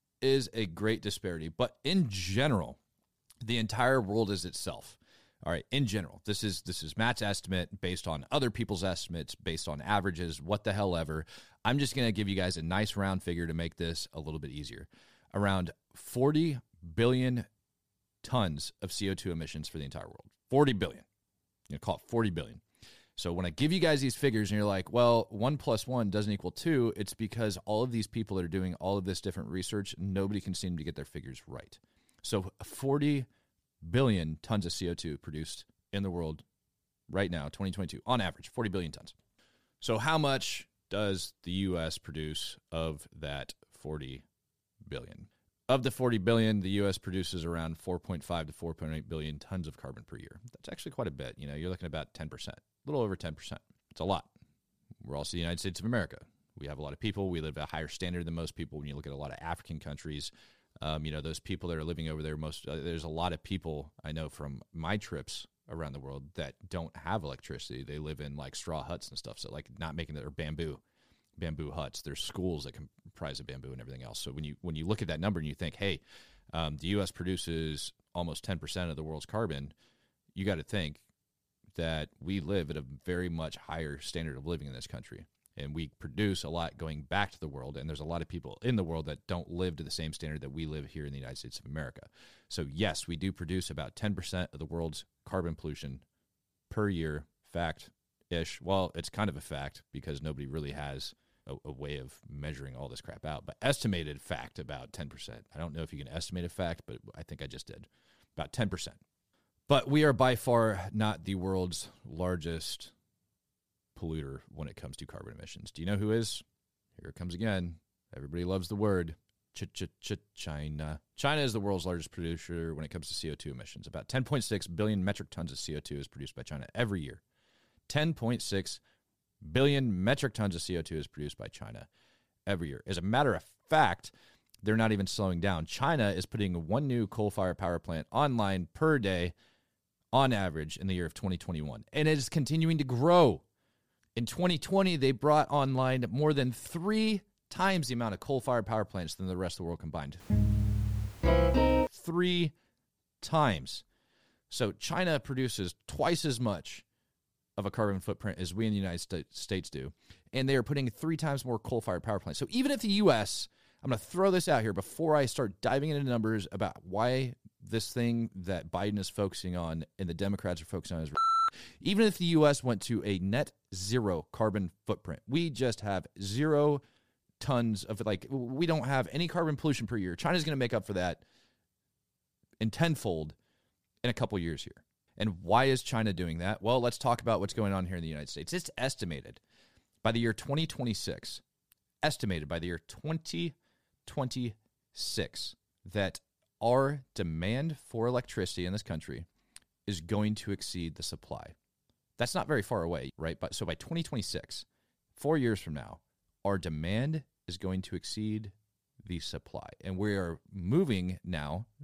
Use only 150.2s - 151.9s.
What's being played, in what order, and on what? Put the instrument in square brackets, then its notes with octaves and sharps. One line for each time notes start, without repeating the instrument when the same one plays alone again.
[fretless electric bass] C2 G#2 G#3
[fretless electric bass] C2 [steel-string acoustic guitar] E3 F3 E4
[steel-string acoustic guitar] C4 D#4 A#4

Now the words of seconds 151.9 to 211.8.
Three times. So China produces twice as much of a carbon footprint as we in the United States do. And they are putting three times more coal fired power plants. So even if the U.S., I'm going to throw this out here before I start diving into numbers about why this thing that Biden is focusing on and the Democrats are focusing on is even if the US went to a net zero carbon footprint, we just have zero tons of like we don't have any carbon pollution per year. China's going to make up for that in tenfold in a couple years here. And why is China doing that? Well, let's talk about what's going on here in the United States. It's estimated by the year 2026, estimated by the year 2026 that our demand for electricity in this country is going to exceed the supply. That's not very far away, right? But so by 2026, 4 years from now, our demand is going to exceed the supply. And we are moving now,